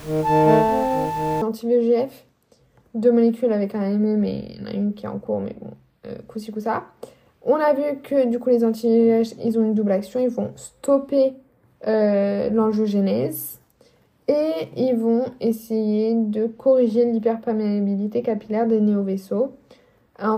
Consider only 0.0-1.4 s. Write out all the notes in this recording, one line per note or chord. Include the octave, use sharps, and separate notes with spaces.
D#3
D#3 A5
A3 A5
C4
D#3
D#3